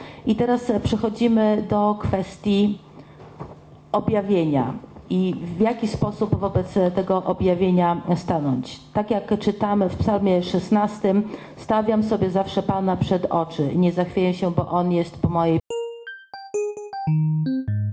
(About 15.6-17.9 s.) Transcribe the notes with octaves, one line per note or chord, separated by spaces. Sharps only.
A#4
G6
G5
G#4
G#4
G5
D#3
C4
G#2